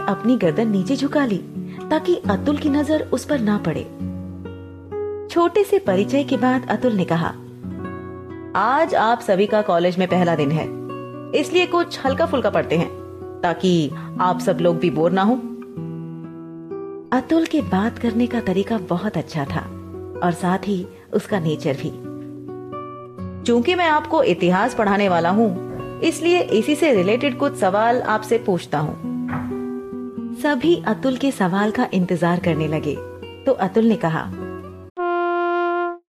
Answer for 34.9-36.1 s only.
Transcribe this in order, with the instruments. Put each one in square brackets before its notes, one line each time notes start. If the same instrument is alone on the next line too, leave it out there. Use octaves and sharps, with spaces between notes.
[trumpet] F4